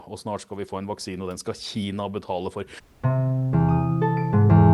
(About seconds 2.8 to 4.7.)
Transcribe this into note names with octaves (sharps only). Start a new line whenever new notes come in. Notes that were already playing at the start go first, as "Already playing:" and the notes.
C3
E2
D#6
A4
D7
G#2
E2